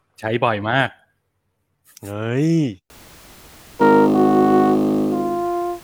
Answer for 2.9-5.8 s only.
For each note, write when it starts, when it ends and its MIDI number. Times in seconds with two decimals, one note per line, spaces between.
3.80 5.49 32
3.80 4.06 70
4.15 4.74 66
5.11 5.75 65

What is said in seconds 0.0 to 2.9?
ใช้บ่อยมากเฮ้ย